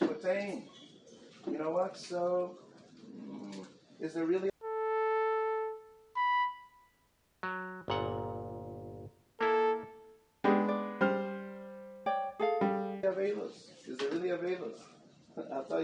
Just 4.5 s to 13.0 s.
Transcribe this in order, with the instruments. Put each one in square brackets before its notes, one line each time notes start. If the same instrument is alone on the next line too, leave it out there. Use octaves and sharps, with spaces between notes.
[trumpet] A4
B5
[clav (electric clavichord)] F#3
G1 A#2 F#5
[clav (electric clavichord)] A#3 E4 [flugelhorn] A4
[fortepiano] G#3 B3 D4 [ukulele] G4 G#4
[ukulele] D5
[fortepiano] G3 C5 F6
[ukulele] C#5 D5 G5
G#4 A4 F5
[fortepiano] G3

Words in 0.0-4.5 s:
to attain, you know what? So, is there really